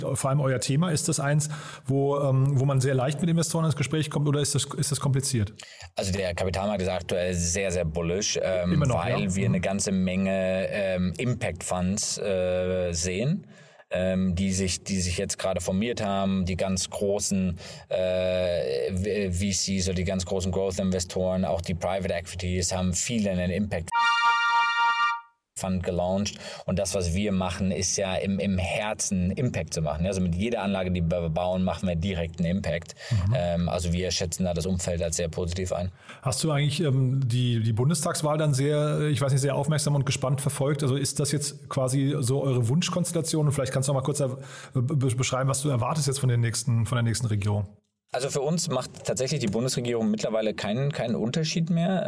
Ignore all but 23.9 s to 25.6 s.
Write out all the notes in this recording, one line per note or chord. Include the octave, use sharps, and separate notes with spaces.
A#5 D6 F6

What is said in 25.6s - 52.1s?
Fund gelauncht. Und das, was wir machen, ist ja im, im Herzen Impact zu machen. Also mit jeder Anlage, die wir bauen, machen wir direkt einen Impact. Mhm. Ähm, also wir schätzen da das Umfeld als sehr positiv ein. Hast du eigentlich ähm, die, die Bundestagswahl dann sehr, ich weiß nicht, sehr aufmerksam und gespannt verfolgt? Also ist das jetzt quasi so eure Wunschkonstellation? Und vielleicht kannst du noch mal kurz beschreiben, was du erwartest jetzt von, den nächsten, von der nächsten Regierung? Also für uns macht tatsächlich die Bundesregierung mittlerweile keinen, keinen Unterschied mehr.